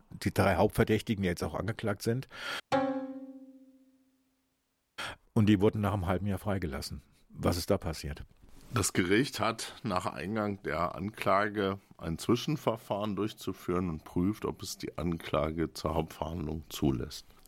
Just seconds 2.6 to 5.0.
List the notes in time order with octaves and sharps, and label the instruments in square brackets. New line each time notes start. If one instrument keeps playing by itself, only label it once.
[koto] C4 C#4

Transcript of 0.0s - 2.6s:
Die drei Hauptverdächtigen, die jetzt auch angeklagt sind.